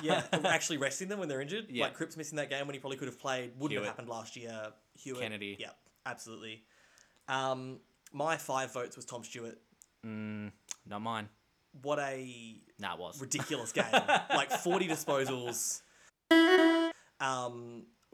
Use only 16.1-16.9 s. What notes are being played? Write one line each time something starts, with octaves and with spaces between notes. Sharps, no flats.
E4
F#4
E4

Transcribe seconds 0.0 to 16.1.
yeah, actually resting them when they're injured. Yeah. Like Cripps missing that game when he probably could have played. Wouldn't Hewett. have happened last year. Hewett, Kennedy. Yeah, absolutely. Um, my five votes was Tom Stewart. not mine. What a Nah, was. ridiculous game! like forty disposals.